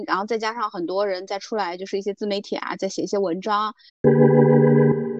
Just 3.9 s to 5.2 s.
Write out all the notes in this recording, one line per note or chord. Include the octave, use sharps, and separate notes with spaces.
D3 A#3 G4 G#4 B4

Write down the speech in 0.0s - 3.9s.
然后再加上很多人再出来，就是一些自媒体啊，在写一些文章